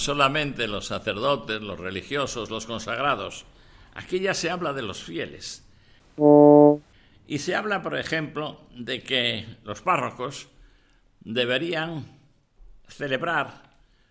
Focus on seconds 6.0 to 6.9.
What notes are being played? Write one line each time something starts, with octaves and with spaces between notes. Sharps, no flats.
D3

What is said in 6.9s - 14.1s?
Y se habla, por ejemplo, de que los párrocos deberían celebrar